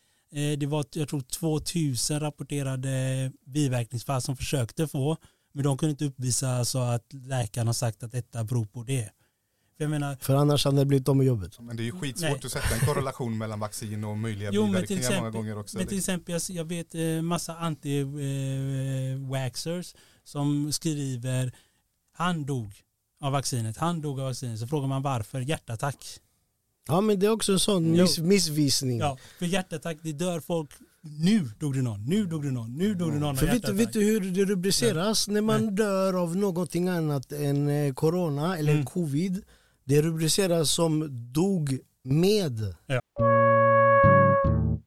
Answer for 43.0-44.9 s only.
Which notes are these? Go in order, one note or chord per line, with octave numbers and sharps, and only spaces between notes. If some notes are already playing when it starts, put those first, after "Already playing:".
A#2 C#5
G#2 C#3 F#3
D#2 A2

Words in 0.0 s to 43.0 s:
Eh, det var jag tror 2000 rapporterade biverkningsfall som försökte få men de kunde inte uppvisa så att läkaren har sagt att detta beror på det. För jag menar, För annars hade det blivit om med jobbet. Men det är ju skitsvårt Nej. att sätta en korrelation mellan vaccin och möjliga Jo, biverkningar många exempel, gånger också. men till exempel jag, jag vet eh, massa anti-waxers som skriver han dog av vaccinet, han dog av vaccinet. Så frågar man varför, hjärtattack. Ja men det är också en sån Jo. miss, missvisning. Ja, för hjärtattack, det dör folk. Nu dog det någon, nu dog det någon, nu dog det någon För vet vet du hur det rubriceras när man dör av någonting annat än eh, corona eller Mm. covid? Det rubriceras som dog med, Ja.